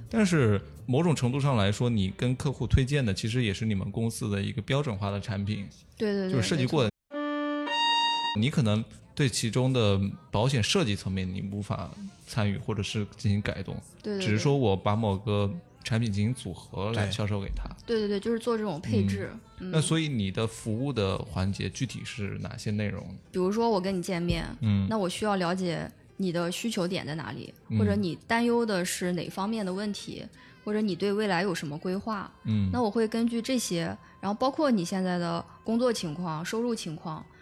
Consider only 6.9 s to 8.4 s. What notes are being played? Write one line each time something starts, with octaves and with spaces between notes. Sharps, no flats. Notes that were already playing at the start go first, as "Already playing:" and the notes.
D4
A#5